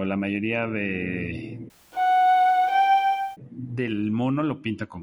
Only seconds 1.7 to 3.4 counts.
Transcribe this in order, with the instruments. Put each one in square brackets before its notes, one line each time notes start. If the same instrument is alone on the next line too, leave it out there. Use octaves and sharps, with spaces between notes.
[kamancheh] F#5
G5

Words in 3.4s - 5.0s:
del mono lo pinta con